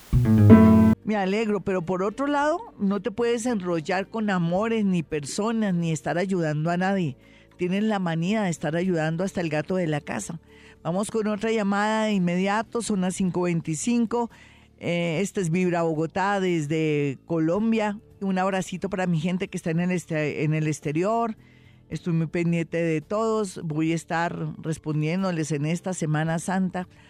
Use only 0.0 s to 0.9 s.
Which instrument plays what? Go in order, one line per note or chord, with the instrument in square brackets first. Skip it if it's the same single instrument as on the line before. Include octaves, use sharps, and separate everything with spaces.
[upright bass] B2
A2
G#2
[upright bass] F#2 [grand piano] A2 A3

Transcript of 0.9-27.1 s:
Me alegro, pero por otro lado, no te puedes enrollar con amores, ni personas, ni estar ayudando a nadie. Tienes la manía de estar ayudando hasta el gato de la casa. Vamos con otra llamada de inmediato, son las 5.25. Eh, este es Vibra Bogotá desde Colombia. Un abracito para mi gente que está en el, este- en el exterior, Estoy muy pendiente de todos. Voy a estar respondiéndoles en esta Semana Santa